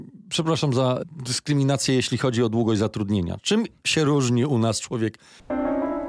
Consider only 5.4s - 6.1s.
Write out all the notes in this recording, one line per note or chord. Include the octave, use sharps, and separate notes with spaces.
C4 D4
C#4 D#4
D4 E4